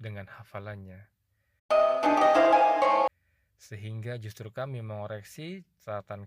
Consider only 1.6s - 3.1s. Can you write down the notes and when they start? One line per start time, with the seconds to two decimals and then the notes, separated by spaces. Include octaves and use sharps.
1.70 C3 D#5
2.03 B2 D4 D#4 G#4
2.17 G4 D#5
2.35 D#3 E4 C5 F5
2.52 G#5
2.82 A3 C5 C#5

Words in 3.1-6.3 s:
sehingga justru kami mengoreksi catatan